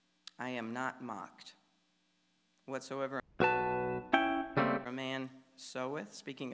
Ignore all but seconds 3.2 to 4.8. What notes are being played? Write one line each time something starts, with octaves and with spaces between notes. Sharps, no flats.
B1 F#4 B4 A5
C#4 E4 G5
C#3 G3 A3 A#3 C4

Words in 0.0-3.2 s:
I am not mocked. Whatsoever